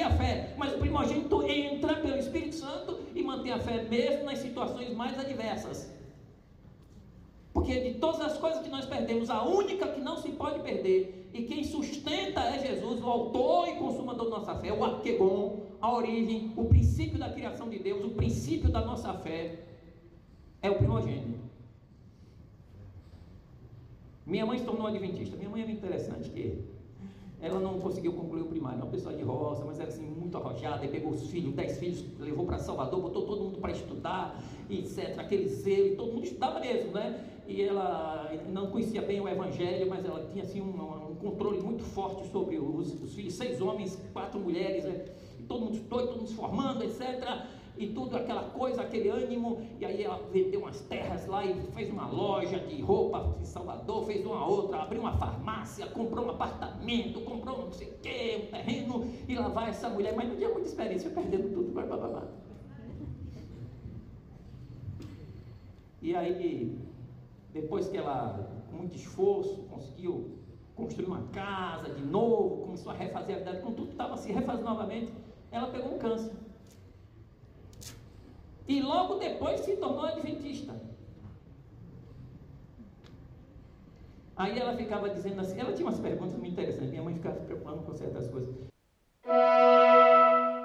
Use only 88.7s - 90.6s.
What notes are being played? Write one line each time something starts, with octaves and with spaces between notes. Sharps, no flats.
B3 E5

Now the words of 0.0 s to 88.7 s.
a fé, mas o primogênito entra pelo Espírito Santo e mantém a fé mesmo nas situações mais adversas. Porque de todas as coisas que nós perdemos, a única que não se pode perder e quem sustenta é Jesus, o autor e consumador da nossa fé, o arquegon, a origem, o princípio da criação de Deus, o princípio da nossa fé, é o primogênito. Minha mãe se tornou adventista. Minha mãe é interessante que ela não conseguiu concluir o primário, é uma pessoa de roça, mas era assim muito arrojada, e pegou os filhos, dez filhos, levou para Salvador, botou todo mundo para estudar, etc. Aquele zelo, todo mundo estudava mesmo, né? E ela não conhecia bem o Evangelho, mas ela tinha assim um, um controle muito forte sobre os, os, filhos, seis homens, quatro mulheres, né? todo mundo estudou, todo mundo se formando, etc e tudo aquela coisa, aquele ânimo, e aí ela vendeu umas terras lá e fez uma loja de roupa em Salvador, fez uma outra, abriu uma farmácia, comprou um apartamento, comprou não sei o que, um terreno, e lá vai essa mulher, mas não tinha muita experiência, perdendo tudo, blá, blá, blá. E aí, depois que ela, com muito esforço, conseguiu construir uma casa de novo, começou a refazer a vida, quando tudo estava se refazendo novamente, ela pegou um câncer. E logo depois se tornou adventista. Aí ela ficava dizendo assim, ela tinha umas perguntas muito interessantes. Minha mãe ficava se preocupando com certas coisas.